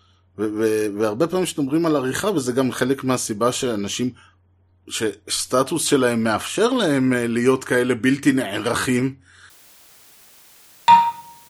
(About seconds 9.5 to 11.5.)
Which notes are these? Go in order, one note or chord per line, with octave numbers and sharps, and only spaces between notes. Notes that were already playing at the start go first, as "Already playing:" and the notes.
A#5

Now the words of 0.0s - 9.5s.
והרבה פעמים כשאתם על עריכה, וזה גם חלק מהסיבה שאנשים, שסטטוס שלהם מאפשר להם אה, להיות כאלה בלתי נערכים,